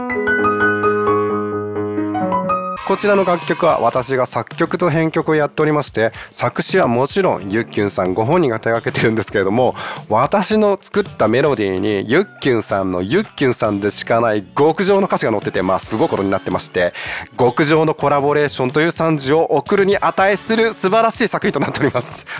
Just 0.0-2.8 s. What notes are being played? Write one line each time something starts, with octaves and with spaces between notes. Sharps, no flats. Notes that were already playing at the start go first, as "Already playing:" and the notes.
Already playing: B3
B6
G#3
F#6
G#2
D#6
G#2 F#6
G#3 D#6
G#2 C#6
G#2
G#2
G#2
D#4
F#5
F#3
B5
F#3
D#6